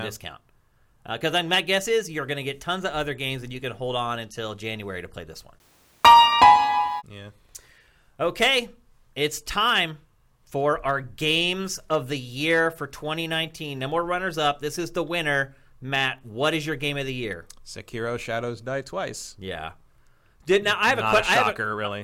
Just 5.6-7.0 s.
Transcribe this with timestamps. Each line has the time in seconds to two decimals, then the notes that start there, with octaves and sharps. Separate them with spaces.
6.05 A#5 D6
6.42 G#5 B5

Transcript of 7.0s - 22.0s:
Yeah. Okay, it's time for our games of the year for 2019. No more runners up. This is the winner. Matt, what is your game of the year? Sekiro Shadows Die Twice. Yeah. Did now I have Not a, a que- I have shocker, really.